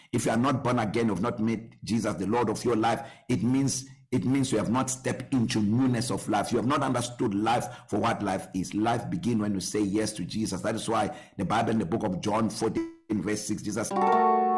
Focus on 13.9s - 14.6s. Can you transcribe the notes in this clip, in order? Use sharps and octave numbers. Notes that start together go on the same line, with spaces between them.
G3
F#4
A4
A#4
A3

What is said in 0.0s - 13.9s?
If you are not born again of not made Jesus the Lord of your life it means it means you have not stepped into newness of life. You have not understood life for what life is. Life begin when you say yes to Jesus. That is why the bible in the book of John 14 in verse 6 Jesus